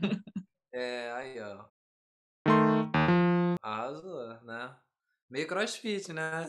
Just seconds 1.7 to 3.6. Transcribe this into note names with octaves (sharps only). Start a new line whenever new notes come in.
D#3 A3 C6
D#2
F3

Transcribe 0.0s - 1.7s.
É, aí, ó.